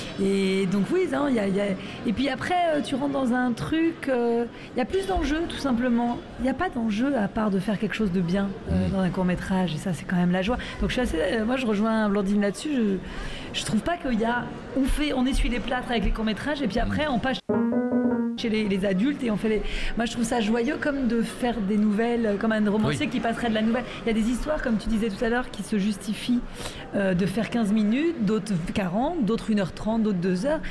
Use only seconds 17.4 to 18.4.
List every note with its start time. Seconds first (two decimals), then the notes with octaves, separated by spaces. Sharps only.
17.49 G#3
17.53 A#3
17.72 B3
17.91 B3
18.04 B3
18.11 A#3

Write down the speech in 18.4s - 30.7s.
chez les, les adultes et on fait les. Moi, je trouve ça joyeux comme de faire des nouvelles, euh, comme un romancier Oui. qui passerait de la nouvelle. Il y a des histoires, comme tu disais tout à l'heure, qui se justifient euh, de faire 15 minutes, d'autres 40, d'autres 1h30, d'autres 2 heures.